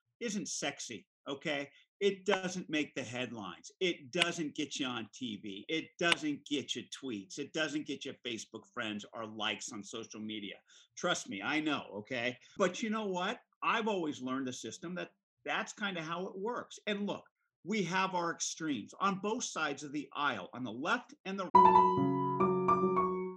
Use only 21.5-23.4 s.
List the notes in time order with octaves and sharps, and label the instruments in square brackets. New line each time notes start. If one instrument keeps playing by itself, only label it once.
[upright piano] F#3 B5
A5
B5
C#3
F#3 D6
D6
F#3
C#6